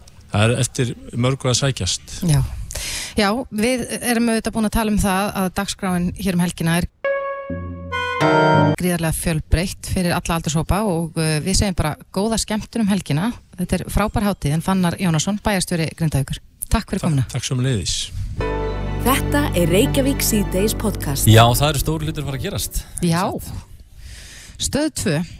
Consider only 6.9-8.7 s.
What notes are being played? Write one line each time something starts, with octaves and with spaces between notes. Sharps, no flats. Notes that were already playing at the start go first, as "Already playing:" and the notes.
C#5
F2
B4 C6
D#3 F#3 A4 A#4 E5 G6
G#2 D4